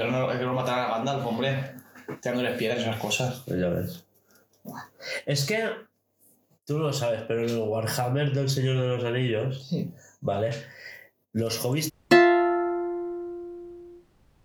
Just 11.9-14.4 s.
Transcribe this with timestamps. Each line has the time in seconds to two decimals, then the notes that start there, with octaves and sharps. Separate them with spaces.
12.11 F4 E5 A5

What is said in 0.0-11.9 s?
no mataran a Gandalf, hombre. Tirándoles piedras y esas cosas. Pues ya ves. Es que tú no lo sabes, pero en el Warhammer del Señor de los Anillos, Sí. ¿vale? Los hobbies